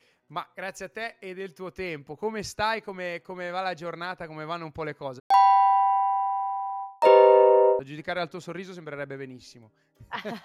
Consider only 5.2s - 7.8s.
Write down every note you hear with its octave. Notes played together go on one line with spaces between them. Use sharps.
G5 B5
G4 B4 C5 D#5 A#5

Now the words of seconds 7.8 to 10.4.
A giudicare dal tuo sorriso sembrerebbe benissimo.